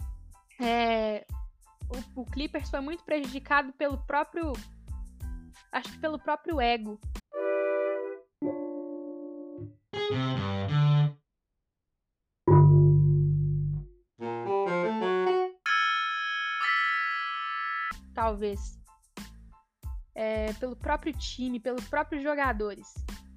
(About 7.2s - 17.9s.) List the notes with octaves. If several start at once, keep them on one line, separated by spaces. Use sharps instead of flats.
E4 G4 B4 D5
D4 F4 C#5
G#4
C3
G2
D3
G1 F4
A#2
G3
F3
A3
F#3
F#4
E6 F6 G#6 A6 C#7 D#7
D6 E6 A6 B6